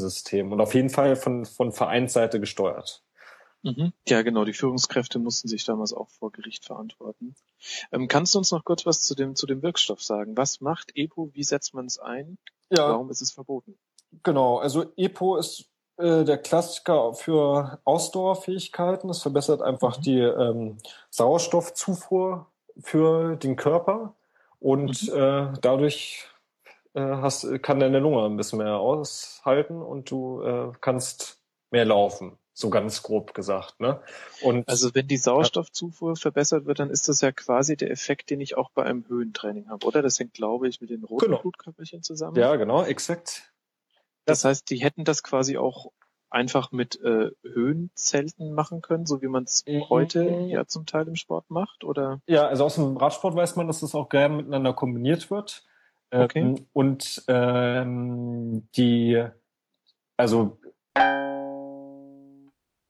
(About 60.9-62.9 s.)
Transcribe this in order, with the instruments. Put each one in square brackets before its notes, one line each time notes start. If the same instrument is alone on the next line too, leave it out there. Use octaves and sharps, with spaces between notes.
[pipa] C#3 G5